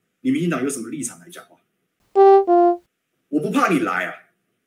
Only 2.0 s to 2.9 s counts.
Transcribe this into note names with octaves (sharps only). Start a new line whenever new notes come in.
G4
F4